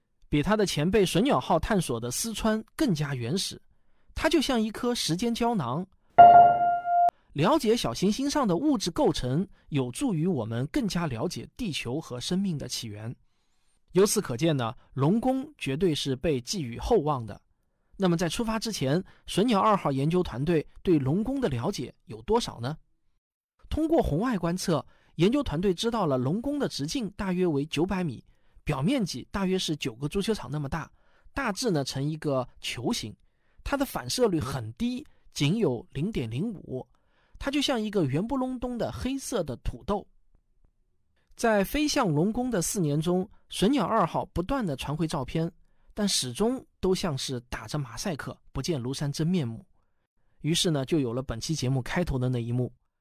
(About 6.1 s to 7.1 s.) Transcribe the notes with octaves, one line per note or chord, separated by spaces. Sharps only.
F5
F5